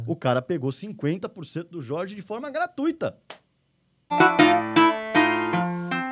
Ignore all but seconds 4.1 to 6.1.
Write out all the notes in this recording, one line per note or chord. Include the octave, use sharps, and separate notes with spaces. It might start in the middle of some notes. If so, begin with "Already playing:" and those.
Already playing: F3 D4
E4 F#4
A2 D#4 F4
A3 E4
A2 D#4 F4
F3
C4